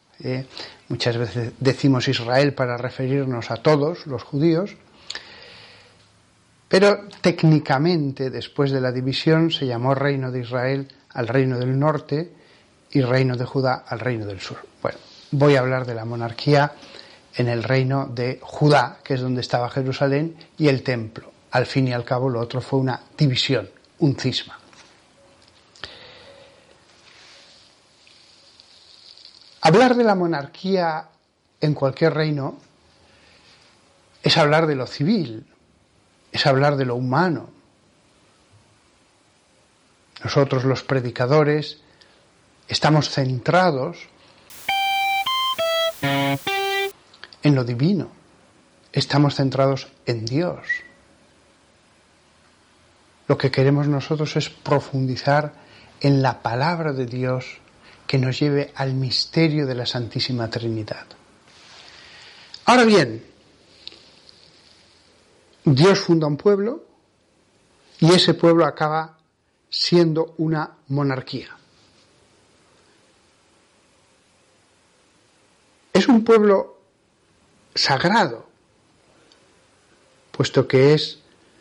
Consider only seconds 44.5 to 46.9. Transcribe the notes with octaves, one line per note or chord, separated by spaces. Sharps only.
G5
C6
E5
C#3
G4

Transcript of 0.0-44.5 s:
¿Eh? Muchas veces decimos Israel para referirnos a todos los judíos, pero técnicamente después de la división se llamó reino de Israel al reino del norte y reino de Judá al reino del sur. Bueno, voy a hablar de la monarquía en el reino de Judá, que es donde estaba Jerusalén, y el templo. Al fin y al cabo lo otro fue una división, un cisma. Hablar de la monarquía en cualquier reino es hablar de lo civil, es hablar de lo humano. Nosotros los predicadores estamos centrados